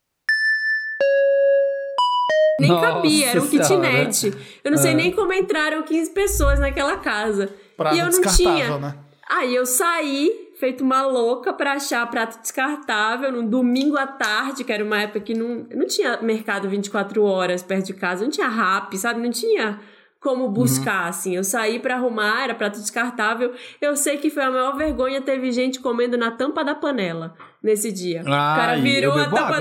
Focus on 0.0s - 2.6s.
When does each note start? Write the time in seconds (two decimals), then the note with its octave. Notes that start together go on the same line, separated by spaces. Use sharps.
0.29 A6
1.01 C#5
1.98 B5
2.30 D#5